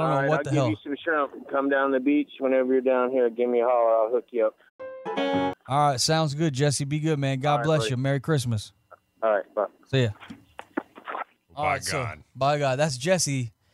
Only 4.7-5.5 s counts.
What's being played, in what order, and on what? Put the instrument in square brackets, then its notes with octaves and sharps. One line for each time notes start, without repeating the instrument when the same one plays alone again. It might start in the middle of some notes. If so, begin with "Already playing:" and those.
[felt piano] C5
[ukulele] A4 B4 G#5
[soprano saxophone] C#4 [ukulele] A#4 F#5 G#5
[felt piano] F#2 C#3 F#3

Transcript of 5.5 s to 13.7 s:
All right, sounds good, Jesse. Be good, man. God All right, bless buddy. you. Merry Christmas. All right, bye. See ya. By All right, so- God. by God, that's Jesse.